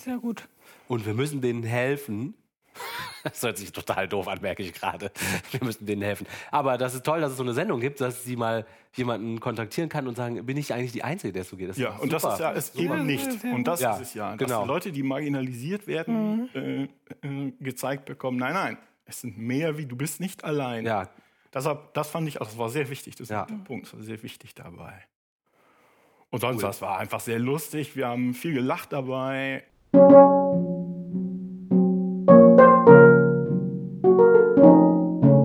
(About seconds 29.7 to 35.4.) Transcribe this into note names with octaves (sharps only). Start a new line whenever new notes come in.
F#3 C4 C#4
C#4
F3 C4
F#3 C4
F#3 C4
F3 A#3 C#4 C#5
C5
C#3 F3 A#3 C#4 A#4
D#3 F#3 C4
F#3 A#3 C#4 F#4
A#4
A4
C#4
F3 A3 C4 D#4
C#3 A3 C#4